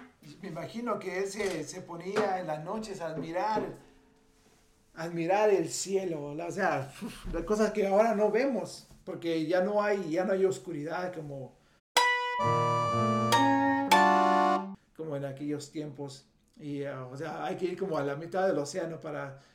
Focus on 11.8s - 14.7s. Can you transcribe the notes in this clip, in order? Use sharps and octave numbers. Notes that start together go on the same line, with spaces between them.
B4 B5
A#2 D#3 D5
A#2 A3
C#4 A#5
G3 D4 F4 F#4 A5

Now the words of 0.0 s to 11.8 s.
me imagino que él se, se ponía en las noches a admirar, admirar el cielo, o sea, las cosas que ahora no vemos, porque ya no hay, ya no hay oscuridad como,